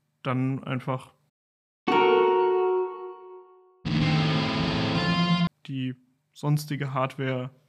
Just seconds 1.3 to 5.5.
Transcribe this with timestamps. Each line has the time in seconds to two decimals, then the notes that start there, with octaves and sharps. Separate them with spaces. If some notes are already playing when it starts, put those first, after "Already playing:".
1.88 F#4 A4 A#4
3.86 D2 G#2 D#3
4.00 A2 C4
4.59 E3
4.95 E3 F3 F5 C6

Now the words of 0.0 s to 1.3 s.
dann einfach